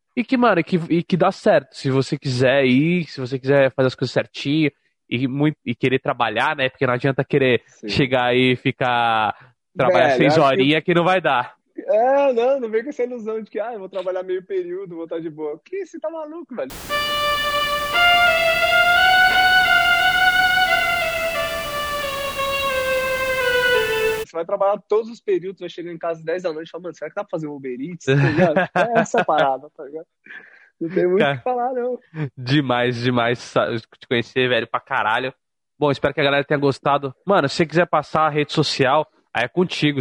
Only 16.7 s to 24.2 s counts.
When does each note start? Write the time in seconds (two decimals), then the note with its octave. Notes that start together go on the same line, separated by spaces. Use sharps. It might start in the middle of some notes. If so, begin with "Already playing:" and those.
16.90 D5
17.92 F5
18.27 E5
18.62 F5
18.96 F#5
19.29 F#5
19.65 F5
19.98 F#5
20.67 F5
21.01 E5
21.35 D5
21.69 D5
22.03 C#5
22.37 C#5
22.71 C5
23.40 B4
23.74 A4